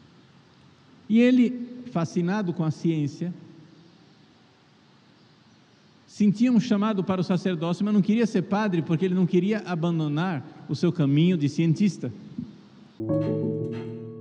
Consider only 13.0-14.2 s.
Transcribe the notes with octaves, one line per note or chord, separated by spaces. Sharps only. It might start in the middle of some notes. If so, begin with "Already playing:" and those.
Already playing: A2
D#3 C#5
A3
A3
A#2